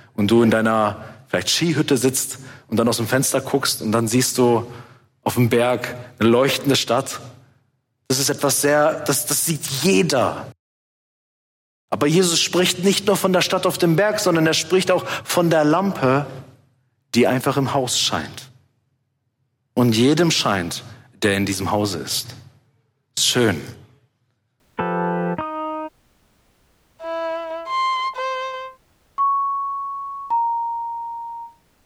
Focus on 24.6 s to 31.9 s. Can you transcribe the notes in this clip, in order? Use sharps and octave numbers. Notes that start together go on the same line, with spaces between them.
F3 G4 A4 B4
D#4 D#6
E4
C6
C5
C#6
A#5